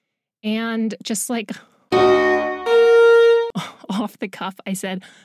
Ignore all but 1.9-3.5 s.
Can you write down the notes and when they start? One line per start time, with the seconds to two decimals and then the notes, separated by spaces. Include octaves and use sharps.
1.92 D2 F#4 D#5
2.67 A#4